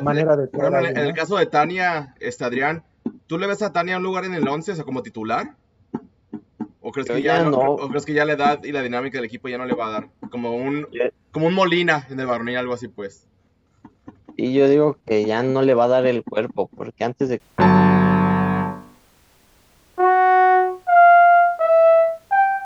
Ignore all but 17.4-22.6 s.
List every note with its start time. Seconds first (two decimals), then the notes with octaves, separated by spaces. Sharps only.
17.58 G1 F#3 A5
19.99 F#4
20.88 F5
21.59 E5
22.31 G5